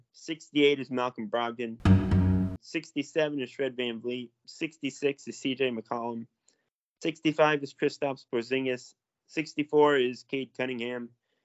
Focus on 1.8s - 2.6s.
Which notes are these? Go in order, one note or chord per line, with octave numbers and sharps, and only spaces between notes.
F#2
F#2